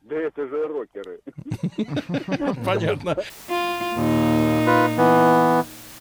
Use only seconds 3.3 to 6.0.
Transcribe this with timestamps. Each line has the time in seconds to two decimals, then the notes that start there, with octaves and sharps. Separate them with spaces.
3.50 F4
3.96 D#2 A#2 D#4
4.66 F4 B4
4.97 E3 B3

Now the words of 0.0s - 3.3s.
да это же рокеры. Понятно.